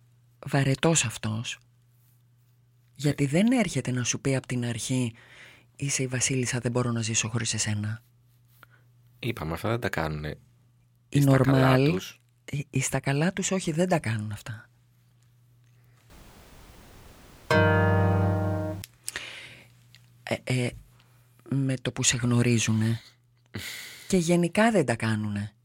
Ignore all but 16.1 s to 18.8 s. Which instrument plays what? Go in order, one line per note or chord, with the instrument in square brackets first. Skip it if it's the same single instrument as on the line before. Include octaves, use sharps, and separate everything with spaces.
[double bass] G2 F3 [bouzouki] D#3